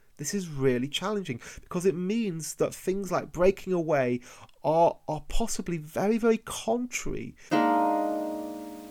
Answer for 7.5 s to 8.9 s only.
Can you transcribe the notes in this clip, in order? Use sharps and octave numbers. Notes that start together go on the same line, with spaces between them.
G#3 A#3 D4 D#4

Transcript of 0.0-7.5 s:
This is really challenging because it means that things like breaking away are, are possibly very, very contrary